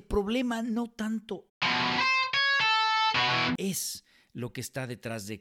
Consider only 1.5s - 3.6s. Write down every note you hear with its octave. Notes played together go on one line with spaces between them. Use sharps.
B2 F3
B4 C5
C#5
A4
B2 F#4
B2 E3